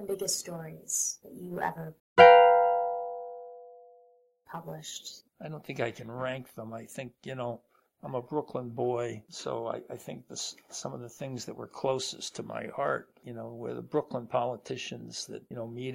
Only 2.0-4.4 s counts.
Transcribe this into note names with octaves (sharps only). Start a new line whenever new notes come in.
B4 F5 G5 A#5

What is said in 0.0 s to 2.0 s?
biggest stories that you ever